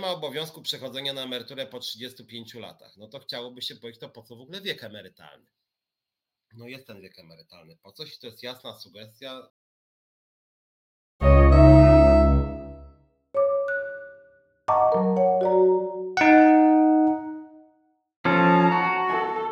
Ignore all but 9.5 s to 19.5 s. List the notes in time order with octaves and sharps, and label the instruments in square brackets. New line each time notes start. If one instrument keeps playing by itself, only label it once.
[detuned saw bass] C#2 [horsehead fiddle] C#5 D#5
[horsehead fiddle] D#4 [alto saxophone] E5
[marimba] C#5 D6
F#6
D#5 F#5 A5 A#5 C#6 D6
F#3 A#4
C#5 F#5
F#4 D5 A#5
[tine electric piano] D#4 F#5
[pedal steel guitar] F3 C#4 A4 [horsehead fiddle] A5 A#5
[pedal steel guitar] F#4
[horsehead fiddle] A4